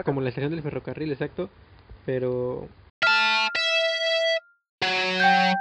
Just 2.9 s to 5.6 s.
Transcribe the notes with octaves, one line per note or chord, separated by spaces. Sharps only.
E5 A5 F6
E5
F#3
G5 G6